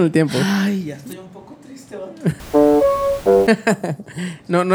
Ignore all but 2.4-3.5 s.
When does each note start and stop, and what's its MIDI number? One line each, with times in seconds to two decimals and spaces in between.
2.53 2.78 50
2.81 3.12 73
3.26 3.42 43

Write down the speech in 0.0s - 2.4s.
el tiempo. Ay, ya estoy un poco.